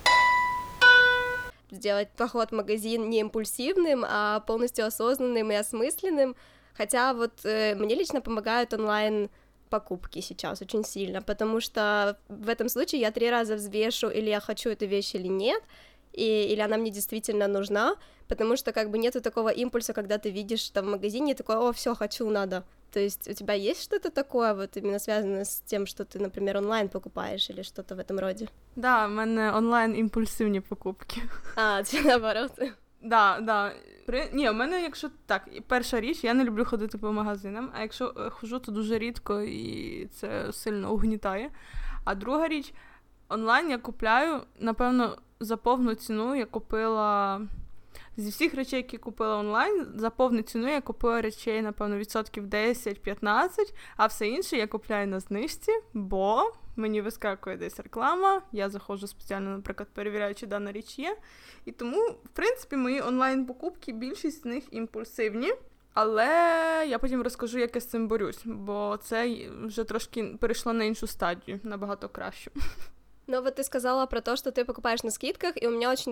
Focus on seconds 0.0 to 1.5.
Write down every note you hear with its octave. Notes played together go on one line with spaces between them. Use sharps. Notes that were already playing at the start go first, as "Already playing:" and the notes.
B5
B4